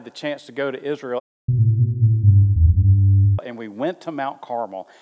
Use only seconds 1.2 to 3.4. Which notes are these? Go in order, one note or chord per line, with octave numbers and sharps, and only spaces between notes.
B2
A2
B2
A2
G2
E2
F#2
G2